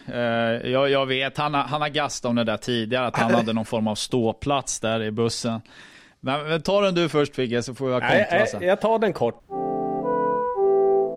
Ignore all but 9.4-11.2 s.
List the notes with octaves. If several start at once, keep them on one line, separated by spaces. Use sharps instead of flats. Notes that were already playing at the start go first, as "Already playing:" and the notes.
D3 F3 A3 C4 G4
B4
E3 A3 C4 G4